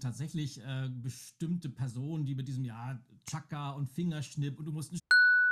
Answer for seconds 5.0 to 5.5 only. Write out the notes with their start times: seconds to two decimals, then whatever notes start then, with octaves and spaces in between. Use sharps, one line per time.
5.11 F#6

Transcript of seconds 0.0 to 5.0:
tatsächlich äh, bestimmte Personen, die mit diesem, ja, Chaka und Fingerschnipp und du musst einen